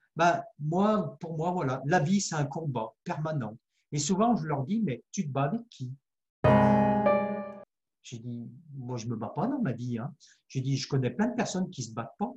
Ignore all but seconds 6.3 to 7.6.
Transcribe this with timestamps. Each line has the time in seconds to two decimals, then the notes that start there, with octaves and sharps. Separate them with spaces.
6.44 C2 G3 G#3 D#5
7.06 D5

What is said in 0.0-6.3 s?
ben, moi, pour moi, voilà, la vie, c'est un combat permanent. Et souvent, je leur dis mais tu te bats avec qui?